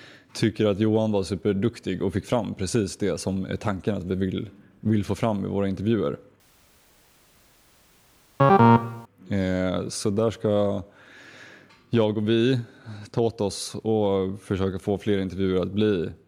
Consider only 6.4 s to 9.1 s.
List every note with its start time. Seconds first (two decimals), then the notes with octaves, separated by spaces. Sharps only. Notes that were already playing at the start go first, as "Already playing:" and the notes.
8.40 C#3
8.50 G3
8.59 A#2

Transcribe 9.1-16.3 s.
Eh, så där ska jag och vi ta åt oss och försöka få fler intervjuer att bli